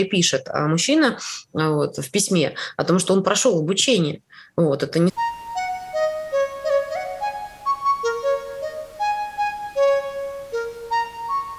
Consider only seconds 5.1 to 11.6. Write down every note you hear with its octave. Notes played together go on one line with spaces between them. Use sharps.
A#5
F#5
D#5
C#5
D#5
C#5
D#5
F#5
G#5
C#6
C#6
A#4
C#5
D#5
G#5
G#5
C#5
A#4
A#5
C#6